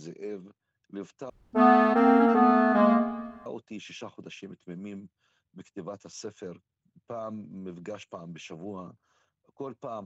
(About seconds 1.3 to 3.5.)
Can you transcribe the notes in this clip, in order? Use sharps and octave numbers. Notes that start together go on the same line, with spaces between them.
A3 B3
A#3 C4
C#4
C4
A3 B3
G#3 A#3